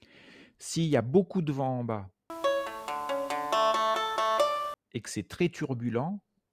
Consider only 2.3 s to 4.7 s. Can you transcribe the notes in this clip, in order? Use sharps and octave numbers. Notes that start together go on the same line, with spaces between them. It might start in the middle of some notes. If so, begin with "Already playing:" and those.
Already playing: E4
C#5
A3
D3
C#4
D3
A3
A3
A4
A3
D5